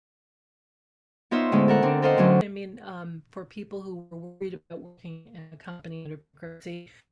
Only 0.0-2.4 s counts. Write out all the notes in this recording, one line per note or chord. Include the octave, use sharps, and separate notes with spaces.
B3 D#4 F4 C5 C#5 E5
A2 D3 G#3 B3 C#4
A4 A#4 F#5
D3 C4 D4
A4 A#4 C5 D#5 F5 F#5
A2 D3 F#3 C#4